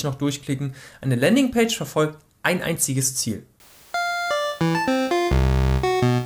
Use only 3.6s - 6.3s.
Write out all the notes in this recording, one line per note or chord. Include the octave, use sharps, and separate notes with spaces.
F5
D5
E3
A5
C4
F4
C2
F#4
B2